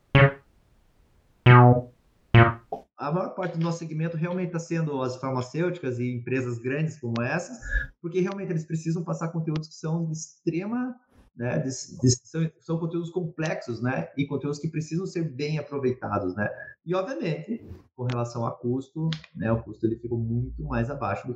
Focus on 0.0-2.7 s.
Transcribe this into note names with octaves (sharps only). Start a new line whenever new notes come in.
C#3
B2
A#2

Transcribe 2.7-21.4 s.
a maior parte do nosso segmento realmente está sendo as farmacêuticas e empresas grandes como essas, porque realmente eles precisam passar conteúdos que são de extrema né, de, de, são, são, conteúdos complexos, né, e conteúdos que precisam ser bem aproveitados, né, e obviamente, com relação a custo, né, o custo ele ficou muito mais abaixo do